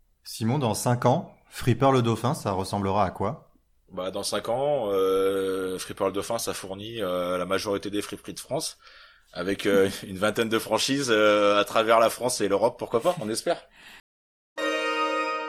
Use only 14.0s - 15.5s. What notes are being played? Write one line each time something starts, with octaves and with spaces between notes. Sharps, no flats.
D#4 A#4 C5 C#5 D#5 A#5 D#6